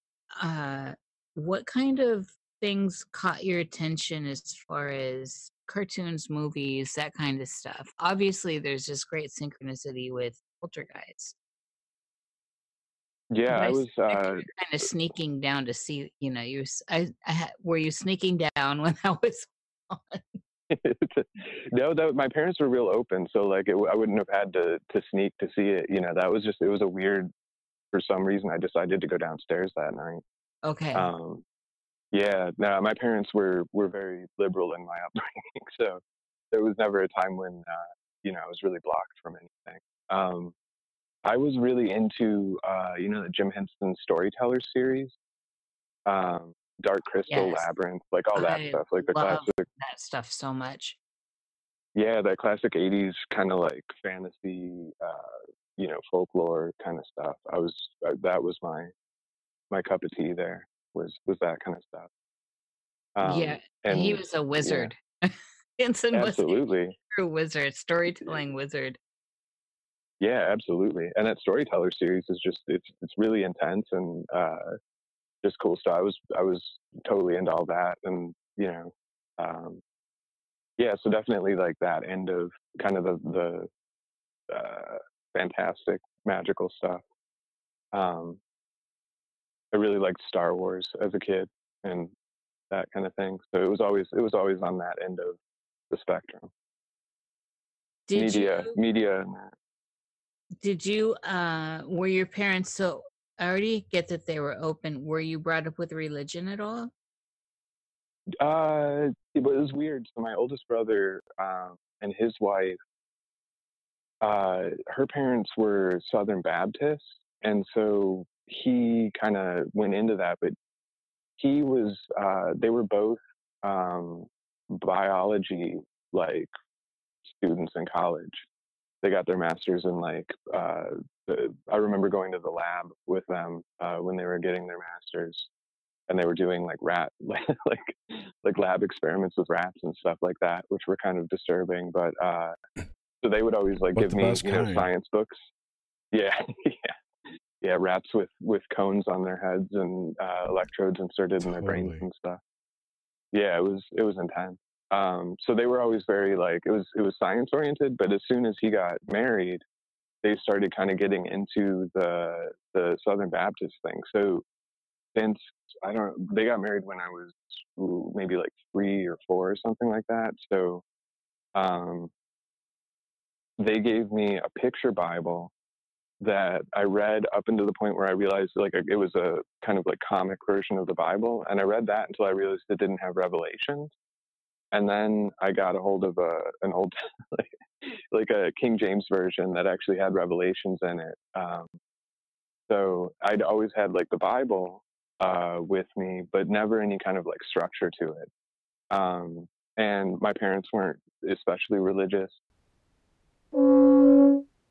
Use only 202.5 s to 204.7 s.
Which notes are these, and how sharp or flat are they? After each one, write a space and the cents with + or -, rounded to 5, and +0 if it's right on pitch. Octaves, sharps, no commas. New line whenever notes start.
C#4 +15 C5 -40